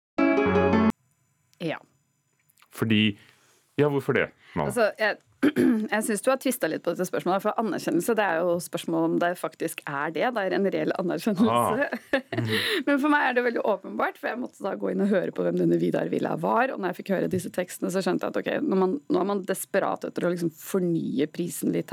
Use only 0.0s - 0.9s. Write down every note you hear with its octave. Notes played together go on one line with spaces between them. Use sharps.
C#4 E4
G#4
F#2
G#4
A3 A4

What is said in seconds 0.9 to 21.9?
Ja. Fordi Ja, hvorfor det? Mala? Altså, jeg, jeg syns du har tvista litt på dette spørsmålet. For anerkjennelse det er jo spørsmål om det faktisk er det. Det er en reell anerkjennelse. Men for meg er det veldig åpenbart, for jeg måtte da gå inn og høre på hvem denne Vidar Villa var. Og når jeg fikk høre disse tekstene, så skjønte jeg at ok, nå er man, nå er man desperat etter å liksom fornye prisen litt